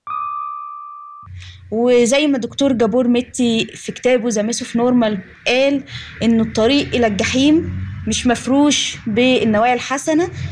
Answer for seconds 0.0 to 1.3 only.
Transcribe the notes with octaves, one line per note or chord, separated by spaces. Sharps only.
D6 D#6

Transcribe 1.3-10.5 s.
وزي ما دكتور جابور متي في كتابه The Myth of Normal قال انه الطريق إلى الجحيم مش مفروش بالنوايا الحسنة